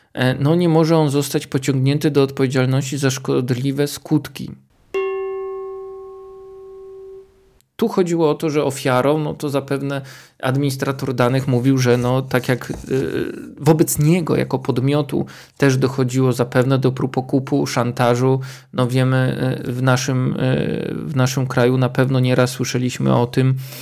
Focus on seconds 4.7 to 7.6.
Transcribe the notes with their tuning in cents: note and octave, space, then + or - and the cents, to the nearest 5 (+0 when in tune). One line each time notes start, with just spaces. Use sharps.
G4 -30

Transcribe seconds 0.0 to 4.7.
no nie może on zostać pociągnięty do odpowiedzialności za szkodliwe skutki